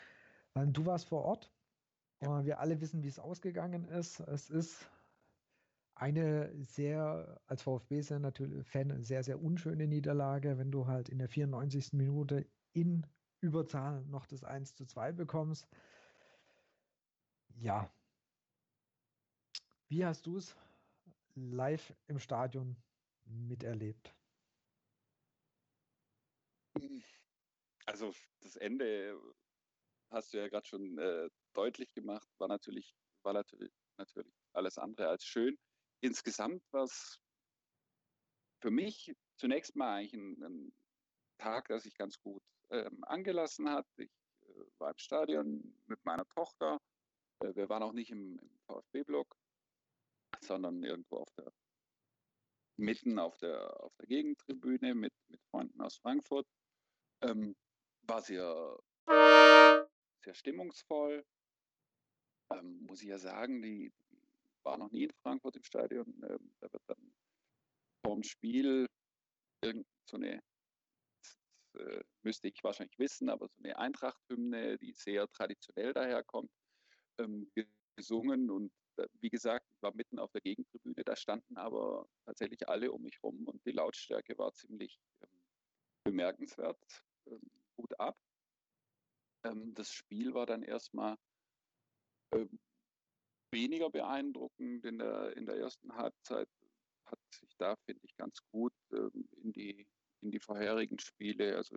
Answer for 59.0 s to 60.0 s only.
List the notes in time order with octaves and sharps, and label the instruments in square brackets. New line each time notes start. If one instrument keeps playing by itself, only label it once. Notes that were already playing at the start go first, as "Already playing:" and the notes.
[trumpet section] D#4 A#4 D5